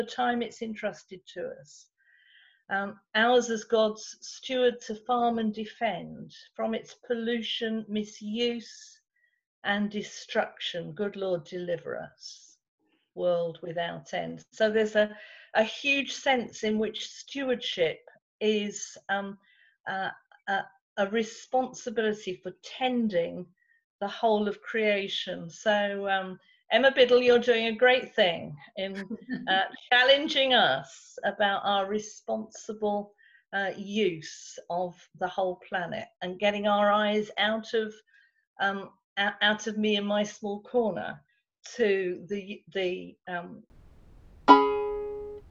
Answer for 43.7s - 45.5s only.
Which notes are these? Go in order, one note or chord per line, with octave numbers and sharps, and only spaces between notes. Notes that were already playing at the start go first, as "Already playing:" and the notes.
C#4 G#4 B5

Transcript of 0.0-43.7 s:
time it's entrusted to us. Um, ours as God's steward to farm and defend from its pollution, misuse, and destruction. Good Lord, deliver us. World without end. So there's a, a huge sense in which stewardship is um, uh, a, a responsibility for tending the whole of creation. So, um, Emma Biddle, you're doing a great thing in uh, challenging us about our responsible uh, use of the whole planet and getting our eyes out of um, out of me in my small corner to the the um,